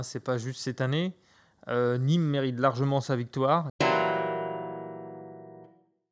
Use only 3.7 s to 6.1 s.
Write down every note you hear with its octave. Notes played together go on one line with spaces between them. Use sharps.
A#2 E3 F#3 G3 A#3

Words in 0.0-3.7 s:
C'est pas juste cette année. Euh, Nîmes mérite largement sa victoire.